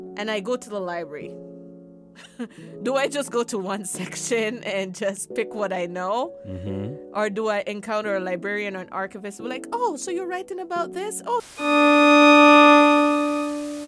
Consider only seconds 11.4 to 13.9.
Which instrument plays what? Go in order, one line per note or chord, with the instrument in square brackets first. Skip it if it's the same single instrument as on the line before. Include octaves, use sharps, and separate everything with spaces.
[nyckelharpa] D4 D#6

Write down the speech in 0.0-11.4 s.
and I go to the library, do I just go to one section and just pick what I know? Mm-hmm. Or do I encounter a librarian or an archivist who are like, oh, so you're writing about this? Oh,